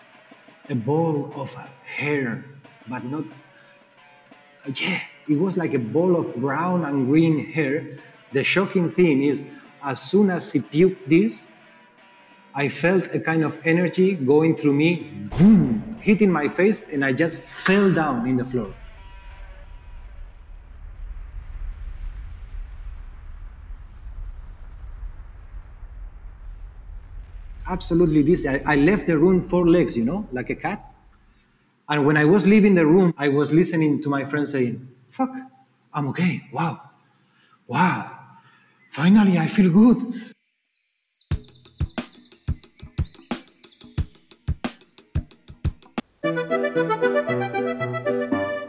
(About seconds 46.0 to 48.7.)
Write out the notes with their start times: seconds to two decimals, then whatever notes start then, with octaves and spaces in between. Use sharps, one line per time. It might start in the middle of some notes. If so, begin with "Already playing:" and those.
46.24 E3 D5
46.36 B4
46.50 B3 G4 E5
46.63 D5
46.75 E3 B4
46.89 A4
47.02 B3 G4 B4
47.15 D5
47.28 B2 E5
47.41 G5
47.53 G4 G5
47.58 B3
47.66 E5
47.79 B2 E5
47.93 E5
48.05 B3 G4 D5
48.20 D5
48.32 G2 D5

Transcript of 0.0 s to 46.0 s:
a ball of hair, but not. Yeah, it was like a ball of brown and green hair. The shocking thing is, as soon as he puked this, I felt a kind of energy going through me, boom, hitting my face, and I just fell down in the floor. Absolutely, this. I, I left the room four legs, you know, like a cat. And when I was leaving the room, I was listening to my friend saying, Fuck, I'm okay. Wow. Wow. Finally, I feel good.